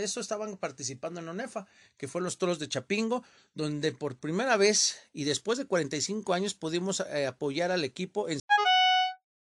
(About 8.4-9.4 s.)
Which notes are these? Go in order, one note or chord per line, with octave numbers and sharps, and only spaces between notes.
G#5
G#4
F#5